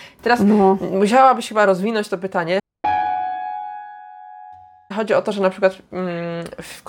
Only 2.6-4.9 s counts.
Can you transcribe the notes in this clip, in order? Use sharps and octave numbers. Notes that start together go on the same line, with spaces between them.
F#5 G#5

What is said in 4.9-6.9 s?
Chodzi o to, że na przykład mm,